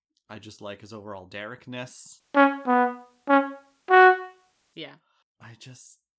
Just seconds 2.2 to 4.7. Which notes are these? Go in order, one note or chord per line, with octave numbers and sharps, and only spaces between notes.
C#4
B3
C#4
F#4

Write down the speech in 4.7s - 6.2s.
Yeah. I just